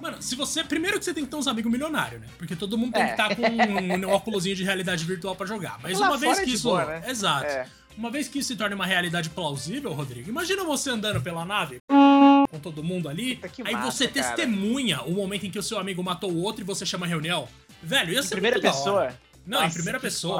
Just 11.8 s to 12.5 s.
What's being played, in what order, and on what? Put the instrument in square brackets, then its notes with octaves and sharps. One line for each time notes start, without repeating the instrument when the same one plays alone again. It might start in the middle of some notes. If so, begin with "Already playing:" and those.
[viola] C#4